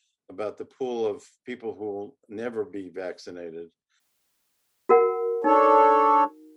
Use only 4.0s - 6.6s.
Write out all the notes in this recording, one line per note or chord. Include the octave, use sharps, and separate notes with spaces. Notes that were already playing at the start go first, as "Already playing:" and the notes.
F#4 A#4 F#5
D4 D#4 A4 C#5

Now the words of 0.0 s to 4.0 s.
about the pool of people who will never be vaccinated